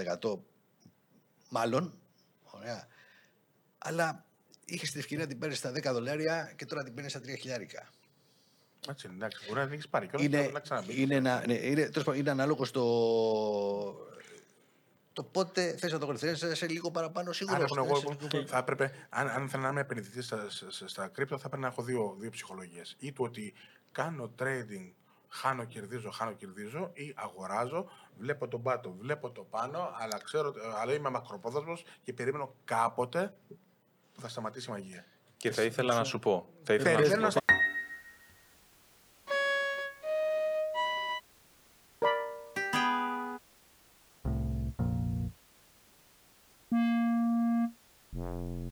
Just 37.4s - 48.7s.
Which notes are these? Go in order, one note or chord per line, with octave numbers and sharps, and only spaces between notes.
A#6
C#5
D#5
B5
A#4 D5 B5
G4
B3 G#4 G5
C2 A2
F1 A#1 F2 A#2
A#3
F1